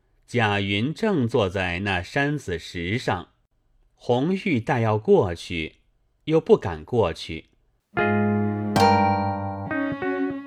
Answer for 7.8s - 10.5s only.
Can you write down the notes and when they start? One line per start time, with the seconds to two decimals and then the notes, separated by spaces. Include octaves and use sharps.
7.97 G#2 F4 G#4 D#5
8.76 G2 A#4 G5
9.71 C#4 D#4
10.02 F#4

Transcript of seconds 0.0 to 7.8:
贾云正坐在那山子石上，红玉待要过去，又不敢过去，